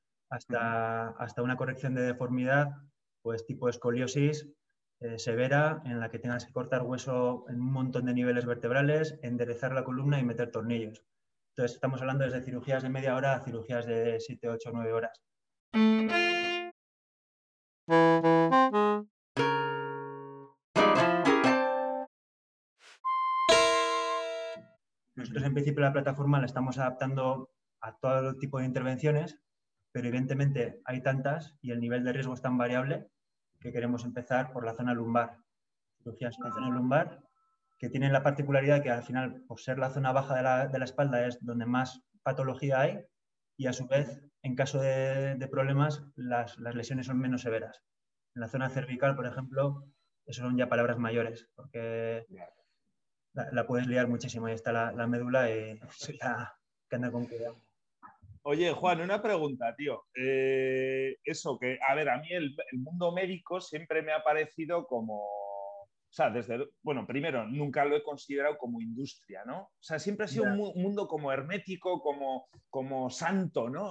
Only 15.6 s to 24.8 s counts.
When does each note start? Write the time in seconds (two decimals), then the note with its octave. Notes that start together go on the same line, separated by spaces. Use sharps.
15.73 A3
16.10 F4
17.90 E3
18.23 E3
18.51 C4
18.72 G#3
19.37 C#3 A#4
20.76 F3 G3 G#3 B3 D#4 D5
20.95 F3 F#3 E4 C5
21.25 C#4 E4 G4 G#4 A#4
21.44 C4 C5 D5 E5 A5
23.05 C6
23.49 E4 A#4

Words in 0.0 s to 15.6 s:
hasta, hasta una corrección de deformidad, pues tipo escoliosis eh, severa, en la que tengas que cortar hueso en un montón de niveles vertebrales, enderezar la columna y meter tornillos. Entonces, estamos hablando desde cirugías de media hora a cirugías de 7, 8, 9 horas.